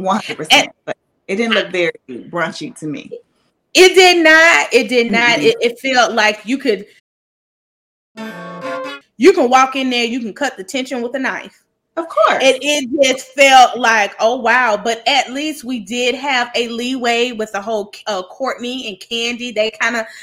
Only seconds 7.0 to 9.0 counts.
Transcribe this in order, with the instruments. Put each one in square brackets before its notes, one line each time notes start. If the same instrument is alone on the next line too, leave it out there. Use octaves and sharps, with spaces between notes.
[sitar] F#2 A2 A4 [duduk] A3
[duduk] F3
[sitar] B2 A3 C#4 [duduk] C5
[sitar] C#4 G4 G#4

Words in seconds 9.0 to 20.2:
you can walk in there, you can cut the tension with a knife. Of course. It, it just felt like, oh, wow. But at least we did have a leeway with the whole uh, Courtney and Kandi. They kind of